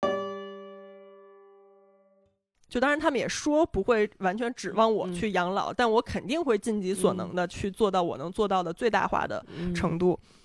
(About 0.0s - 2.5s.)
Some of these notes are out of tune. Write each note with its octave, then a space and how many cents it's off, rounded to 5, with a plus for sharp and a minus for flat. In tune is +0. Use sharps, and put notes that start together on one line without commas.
G3 +20 D5 -30